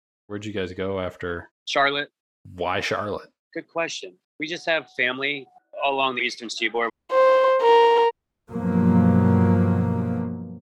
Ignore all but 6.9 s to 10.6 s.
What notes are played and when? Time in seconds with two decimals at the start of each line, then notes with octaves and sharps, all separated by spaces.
7.12 C5
7.62 A#4
8.50 G2 B2 F3 F#3 A#3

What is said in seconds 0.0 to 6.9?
Where'd you guys go after Charlotte? Why Charlotte? Good question. We just have family along the Eastern Seaboard.